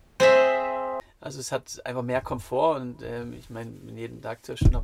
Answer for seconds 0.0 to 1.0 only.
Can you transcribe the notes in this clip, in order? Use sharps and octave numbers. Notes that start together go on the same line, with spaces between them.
C4 G#4 D#5 E5